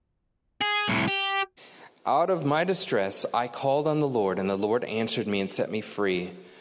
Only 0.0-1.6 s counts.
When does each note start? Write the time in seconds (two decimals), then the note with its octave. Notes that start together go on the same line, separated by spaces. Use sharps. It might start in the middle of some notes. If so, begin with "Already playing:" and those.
0.61 G#4
0.88 C2 A2
1.08 G4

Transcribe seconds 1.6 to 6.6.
Out of my distress, I called on the Lord, and the Lord answered me and set me free.